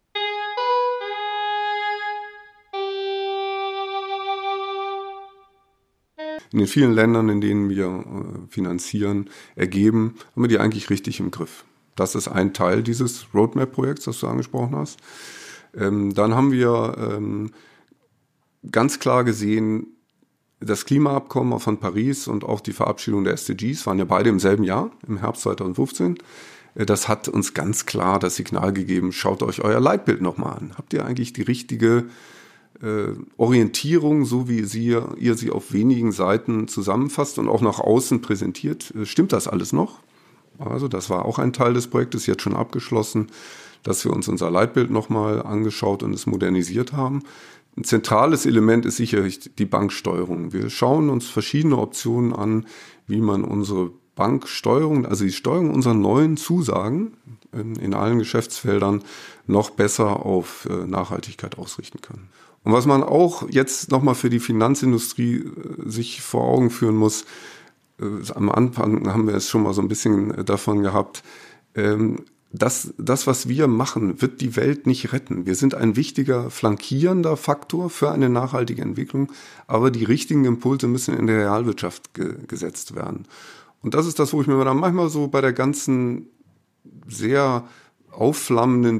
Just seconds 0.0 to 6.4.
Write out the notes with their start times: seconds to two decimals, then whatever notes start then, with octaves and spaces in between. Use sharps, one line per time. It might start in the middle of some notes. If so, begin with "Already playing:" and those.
0.15 G#4
0.57 B4
1.01 G#4
2.74 G4
6.18 D#4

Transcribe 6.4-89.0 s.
in den vielen Ländern, in denen wir äh, finanzieren, ergeben, haben wir die eigentlich richtig im Griff? Das ist ein Teil dieses Roadmap-Projekts, das du angesprochen hast. Ähm, dann haben wir ähm, ganz klar gesehen, das Klimaabkommen von Paris und auch die Verabschiedung der SDGs waren ja beide im selben Jahr, im Herbst 2015. Äh, das hat uns ganz klar das Signal gegeben, schaut euch euer Leitbild nochmal an. Habt ihr eigentlich die richtige äh, Orientierung, so wie sie, ihr sie auf wenigen Seiten zusammenfasst und auch nach außen präsentiert? Äh, stimmt das alles noch? Also das war auch ein Teil des Projektes, jetzt schon abgeschlossen, dass wir uns unser Leitbild nochmal angeschaut und es modernisiert haben. Ein zentrales Element ist sicherlich die Banksteuerung. Wir schauen uns verschiedene Optionen an, wie man unsere Banksteuerung, also die Steuerung unserer neuen Zusagen in, in allen Geschäftsfeldern noch besser auf äh, Nachhaltigkeit ausrichten kann. Und was man auch jetzt nochmal für die Finanzindustrie äh, sich vor Augen führen muss, äh, am Anfang haben wir es schon mal so ein bisschen davon gehabt, ähm, das, das, was wir machen, wird die Welt nicht retten. Wir sind ein wichtiger flankierender Faktor für eine nachhaltige Entwicklung, aber die richtigen Impulse müssen in der Realwirtschaft ge gesetzt werden. Und das ist das, wo ich mir dann manchmal so bei der ganzen sehr aufflammenden